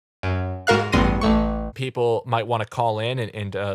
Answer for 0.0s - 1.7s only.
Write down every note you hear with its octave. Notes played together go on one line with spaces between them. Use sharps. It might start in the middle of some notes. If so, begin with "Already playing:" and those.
F#2
G#2 F#4 A#4 F5 F#6
A1 E2 G2 C6 A#6 D#7
A1 A3 C#6